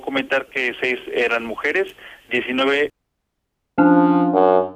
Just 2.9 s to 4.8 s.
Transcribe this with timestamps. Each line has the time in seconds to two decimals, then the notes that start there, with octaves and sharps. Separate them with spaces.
3.78 F3 C#4 D4
4.33 F#2